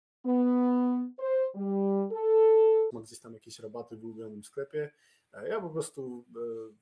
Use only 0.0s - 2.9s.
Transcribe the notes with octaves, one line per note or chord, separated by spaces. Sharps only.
B3
C5
G3
A4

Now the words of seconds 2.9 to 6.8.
ma gdzieś tam jakieś rabaty w ulubionym sklepie. E, Ja po prostu e,